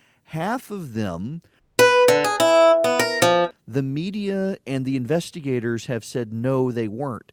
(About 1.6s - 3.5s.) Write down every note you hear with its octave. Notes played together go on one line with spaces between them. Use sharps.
B4
D3
G#4
E4
B3
A#4
F3